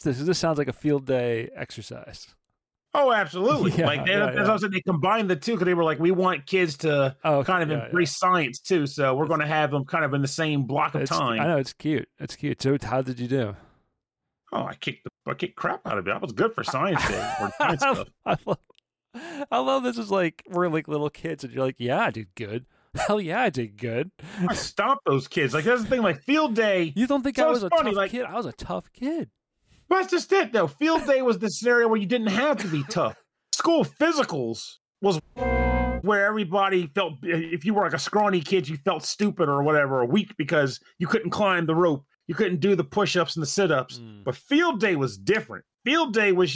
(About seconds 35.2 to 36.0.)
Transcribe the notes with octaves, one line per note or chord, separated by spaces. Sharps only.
B1 A#3 B3 C5